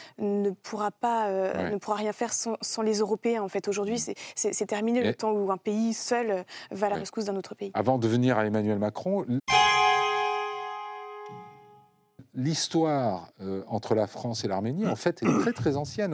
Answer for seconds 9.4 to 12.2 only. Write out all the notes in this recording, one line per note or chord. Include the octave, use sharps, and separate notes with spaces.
G#4 F#5 G5 C6